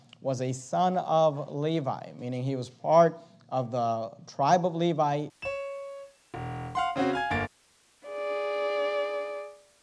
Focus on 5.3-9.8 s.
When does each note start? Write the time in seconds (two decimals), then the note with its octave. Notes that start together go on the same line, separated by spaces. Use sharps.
5.42 C#5 E7
6.34 E1
6.75 F5 F#5 C6
6.96 C#3 C4 C#4 F#4
7.13 F5 G#5 G#6
7.30 G1 A#3 A6 D7
8.07 G#4 D5